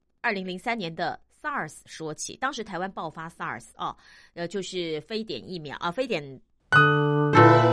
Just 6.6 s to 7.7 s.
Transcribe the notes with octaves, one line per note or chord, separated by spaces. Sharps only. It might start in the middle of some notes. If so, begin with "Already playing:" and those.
D3 D#6 F#6
A#2 E4 A4 B4 C5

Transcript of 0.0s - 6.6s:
二零零三年的 SARS 说起，当时台湾爆发 SARS 哦，呃，就是非典疫苗啊，非典。